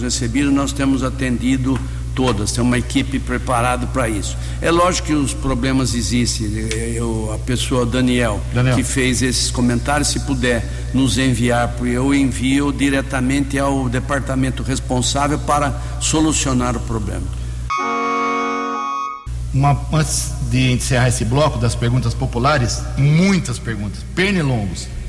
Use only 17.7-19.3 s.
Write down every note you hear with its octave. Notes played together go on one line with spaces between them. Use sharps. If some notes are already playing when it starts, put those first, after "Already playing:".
Already playing: C#6 D#6
A#3 C#4 F#4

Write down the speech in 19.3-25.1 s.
Uma, antes de encerrar esse bloco das perguntas populares, muitas perguntas. Pernilongos.